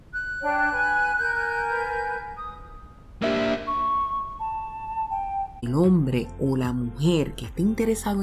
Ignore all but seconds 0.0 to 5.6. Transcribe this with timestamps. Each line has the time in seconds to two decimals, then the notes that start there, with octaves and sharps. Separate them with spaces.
0.13 F#6
0.42 D4 C#5 G5
0.71 B4 G#5
1.19 A#4 G#5 G6
1.69 B4
2.37 D#6
3.22 A#3 D4 G4 E5 E6
3.67 C#6
4.40 A5
5.10 G5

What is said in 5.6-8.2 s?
el hombre o la mujer que esté interesado